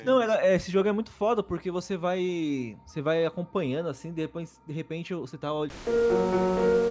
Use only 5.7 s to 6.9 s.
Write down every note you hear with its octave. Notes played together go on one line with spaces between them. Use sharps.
A#3
F#3
F#3
A#3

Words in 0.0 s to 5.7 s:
Não, era- é, esse jogo é muito foda porque você vai. Você vai acompanhando assim, depois, de repente, você tá